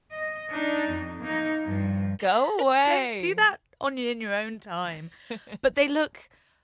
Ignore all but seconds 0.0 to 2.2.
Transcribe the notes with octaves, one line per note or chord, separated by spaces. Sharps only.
D#5
D4 D#4
F2
A#3 D#4
G2 F3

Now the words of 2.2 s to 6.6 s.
Go away. Don't do that on your in your own time. but they look.